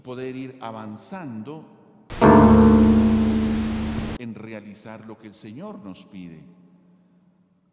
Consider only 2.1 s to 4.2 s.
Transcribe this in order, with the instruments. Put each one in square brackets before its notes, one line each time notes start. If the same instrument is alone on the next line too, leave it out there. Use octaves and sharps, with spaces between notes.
[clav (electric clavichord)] D2 G#2 A3 A#3